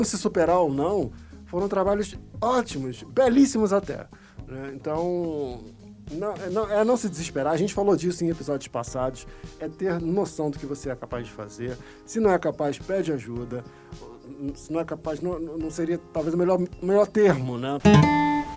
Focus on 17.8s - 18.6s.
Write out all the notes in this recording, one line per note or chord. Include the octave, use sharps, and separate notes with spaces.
G#3
D3
D4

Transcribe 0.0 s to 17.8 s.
se superar ou não, foram trabalhos ótimos, belíssimos até. né? Então, não, é, não, é não se desesperar. A gente falou disso em episódios passados. É ter noção do que você é capaz de fazer. Se não é capaz, pede ajuda. Se não é capaz, não, não seria talvez o melhor, melhor termo né,